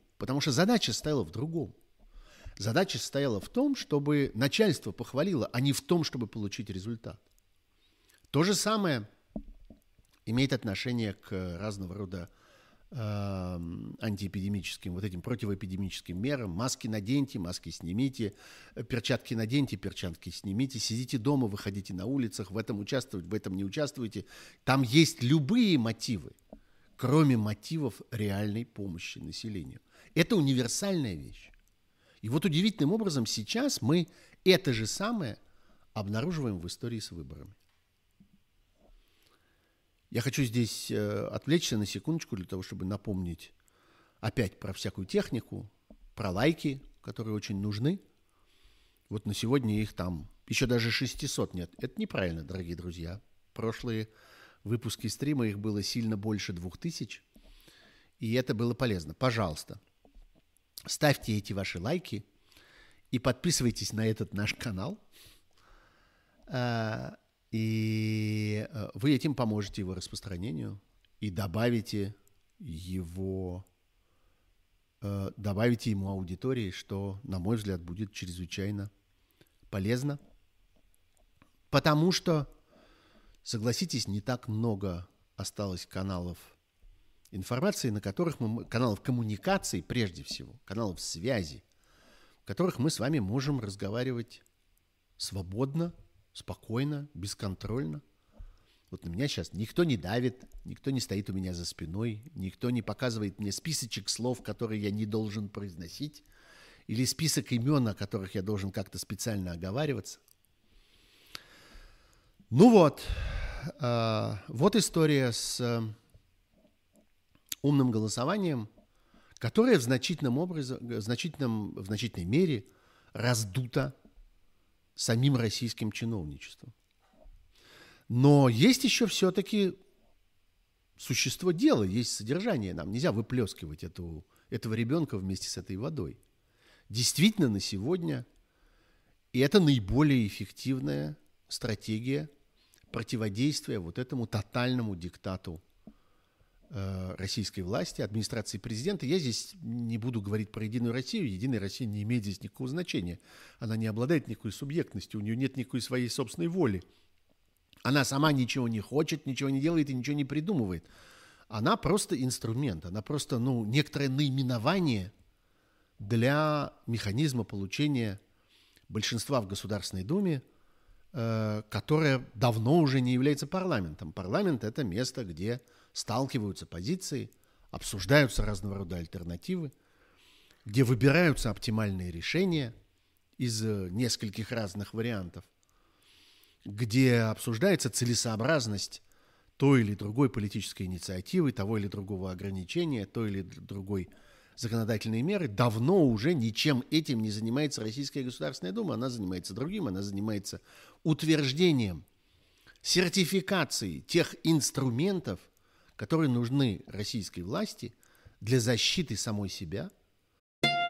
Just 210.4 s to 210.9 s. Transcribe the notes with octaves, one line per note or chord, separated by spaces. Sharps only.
F5